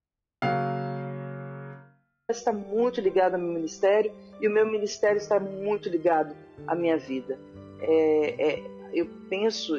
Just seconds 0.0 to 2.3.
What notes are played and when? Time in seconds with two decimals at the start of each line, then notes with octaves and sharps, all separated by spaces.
0.42 C#3 F#3 A#3 F5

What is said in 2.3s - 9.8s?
está muito ligada ao meu ministério e o meu ministério está muito ligado à minha vida. É, é, eu penso,